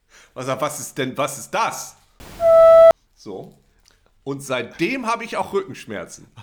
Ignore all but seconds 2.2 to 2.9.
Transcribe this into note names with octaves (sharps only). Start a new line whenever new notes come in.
E5